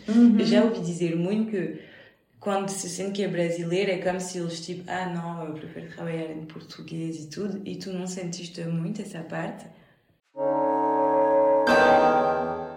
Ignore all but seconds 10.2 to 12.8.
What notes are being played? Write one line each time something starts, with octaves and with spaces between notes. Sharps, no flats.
D3 C#4 D#4 C#5
E2 D#3 G5 A5 G6